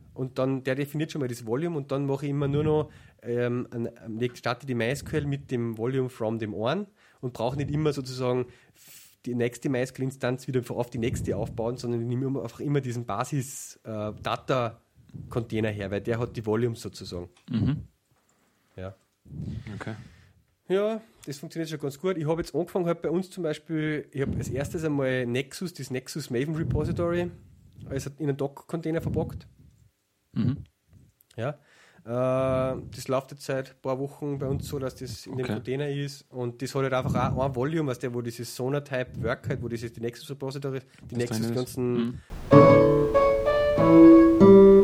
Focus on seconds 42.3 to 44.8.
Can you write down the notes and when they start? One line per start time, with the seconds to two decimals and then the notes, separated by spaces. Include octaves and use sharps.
42.52 D3 C#5
42.61 E3
42.69 D3
43.15 C#5
43.46 D5
43.78 E3 C#5
44.40 G3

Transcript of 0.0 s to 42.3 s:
Und dann, der definiert schon mal das Volume und dann mache ich immer nur noch, ähm, starte die MySQL mit dem Volume from dem Ohren und brauche nicht immer sozusagen die nächste MySQL-Instanz wieder auf die nächste aufbauen, sondern ich nehme einfach immer diesen Basis-Data-Container äh, her, weil der hat die Volumes sozusagen. Mhm. Ja. Okay. Ja, das funktioniert schon ganz gut. Ich habe jetzt angefangen halt bei uns zum Beispiel, ich habe als erstes einmal Nexus, das Nexus Maven Repository, also in einen Docker-Container verpackt. Mhm. Ja. Äh, das läuft jetzt seit ein paar Wochen bei uns so, dass das in okay. dem Container ist und das hat halt einfach auch ein Volume, was der, wo dieses Sonar-Type Work halt, wo dieses die Nexus Repository, die das Nexus ganzen mhm.